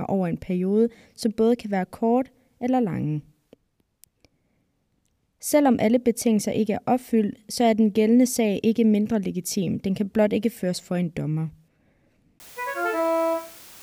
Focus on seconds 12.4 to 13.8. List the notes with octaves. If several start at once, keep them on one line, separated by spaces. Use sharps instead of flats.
B4
C#5
F4
A4
E4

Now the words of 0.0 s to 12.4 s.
over en periode, som både kan være kort eller lange. Selvom alle betingelser ikke er opfyldt, så er den gældende sag ikke mindre legitim. Den kan blot ikke føres for en dommer.